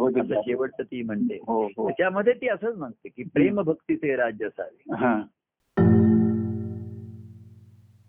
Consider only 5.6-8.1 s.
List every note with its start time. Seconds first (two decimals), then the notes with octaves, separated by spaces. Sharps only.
5.77 G2 A#2 F3 A3 G4